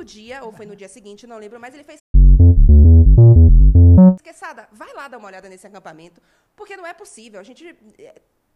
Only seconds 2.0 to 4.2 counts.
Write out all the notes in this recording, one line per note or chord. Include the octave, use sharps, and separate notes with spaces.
F#1
F2
D1
D2
E2
G1
A#2
E2
E1
G1
F2
F#3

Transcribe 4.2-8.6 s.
esqueçada. Vai lá dar uma olhada nesse acampamento, porque não é possível. A gente, é,